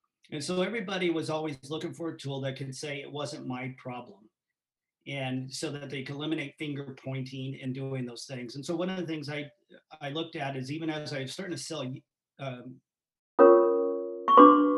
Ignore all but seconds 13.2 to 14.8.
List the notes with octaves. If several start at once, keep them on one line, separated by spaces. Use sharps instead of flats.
C#4 F4 A#4 C#5 C#6 D#6
C#6
D4 F#4 B4 C6 D6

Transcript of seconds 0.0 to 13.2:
And so everybody was always looking for a tool that could say it wasn't my problem. And so that they could eliminate finger pointing and doing those things. And so one of the things I, I looked at is even as I was starting to sell um,